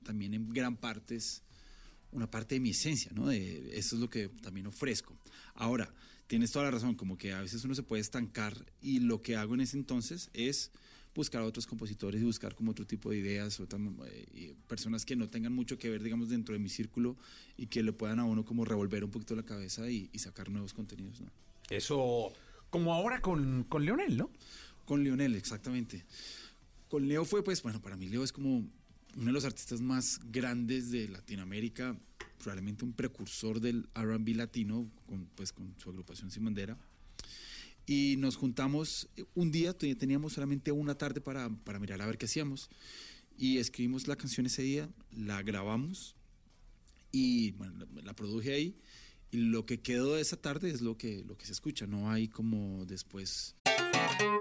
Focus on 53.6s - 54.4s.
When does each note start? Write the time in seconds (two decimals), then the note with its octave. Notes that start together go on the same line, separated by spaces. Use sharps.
53.66 G4 A4 E5
53.78 F4
53.93 E3 A3 B3 C#4
54.08 F#3 A#3 A#5
54.19 G#3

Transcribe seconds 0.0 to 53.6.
también en gran parte es una parte de mi esencia, ¿no? De, eso es lo que también ofrezco. Ahora, tienes toda la razón, como que a veces uno se puede estancar y lo que hago en ese entonces es buscar a otros compositores y buscar como otro tipo de ideas, otras, eh, personas que no tengan mucho que ver, digamos, dentro de mi círculo y que le puedan a uno como revolver un poquito la cabeza y, y sacar nuevos contenidos, ¿no? Eso, como ahora con, con Leonel, ¿no? Con Leonel, exactamente. Con Leo fue, pues, bueno, para mí Leo es como uno de los artistas más grandes de Latinoamérica, probablemente un precursor del R&B latino, con, pues, con su agrupación Sin Bandera. Y nos juntamos un día, te- teníamos solamente una tarde para, para mirar a ver qué hacíamos. Y escribimos la canción ese día, la grabamos y bueno, la, la produje ahí. Y lo que quedó de esa tarde es lo que, lo que se escucha, no hay como después...